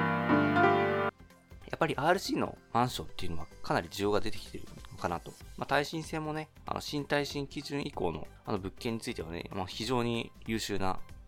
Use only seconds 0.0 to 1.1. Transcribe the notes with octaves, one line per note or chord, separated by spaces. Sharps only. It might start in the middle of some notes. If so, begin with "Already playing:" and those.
Already playing: G2 E3 A#3 F4
G2 D3 A3
F4
G4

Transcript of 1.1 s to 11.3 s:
やっぱり RC のマンションっていうのはかなり需要が出てきてる かなと。まあ、耐震性もね、あの、新耐震基準以降のあの物件についてはね、まあ、非常に優秀な、